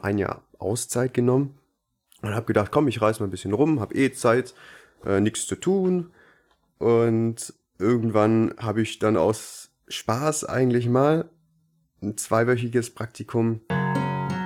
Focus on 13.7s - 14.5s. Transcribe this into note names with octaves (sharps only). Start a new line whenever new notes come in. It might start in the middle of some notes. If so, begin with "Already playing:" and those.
Already playing: F#2 C#3 F#3
C#4
F#3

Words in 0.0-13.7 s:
ein Jahr Auszeit genommen und habe gedacht, komm, ich reise mal ein bisschen rum, habe eh Zeit, äh, nichts zu tun. Und irgendwann habe ich dann aus Spaß eigentlich mal ein zweiwöchiges Praktikum